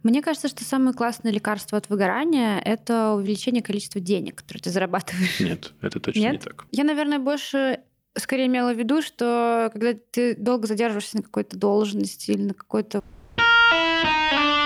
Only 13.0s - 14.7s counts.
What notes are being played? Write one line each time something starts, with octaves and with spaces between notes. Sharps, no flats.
A#4
E4
D#4
C#4
D4